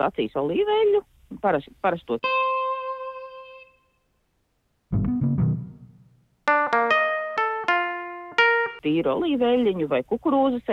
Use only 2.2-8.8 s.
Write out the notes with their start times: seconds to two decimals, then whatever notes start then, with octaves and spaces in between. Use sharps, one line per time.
2.24 C5
4.92 G#1 G2 B2
5.08 B3
5.21 C#3 A#3
5.38 B2 D#3 F#3
6.48 D4
6.73 A#3
6.91 D#5
7.38 A4
7.68 F4
8.38 A#4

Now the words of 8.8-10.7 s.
tīru olīveļiņu vai kukurūzas